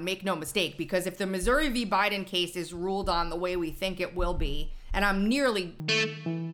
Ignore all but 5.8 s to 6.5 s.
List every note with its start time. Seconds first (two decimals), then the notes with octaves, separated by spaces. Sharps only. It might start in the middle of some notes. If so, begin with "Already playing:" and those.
Already playing: D#3
5.89 A3
6.26 E3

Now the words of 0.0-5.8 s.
Make no mistake, because if the Missouri v. Biden case is ruled on the way we think it will be, and I'm nearly